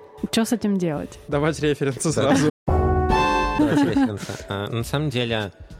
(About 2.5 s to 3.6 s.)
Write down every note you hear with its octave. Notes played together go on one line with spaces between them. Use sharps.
F#1 D#2 F#4
G1 D3 G#3 C5 A5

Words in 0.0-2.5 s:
Что с этим делать? Давать референсы сразу.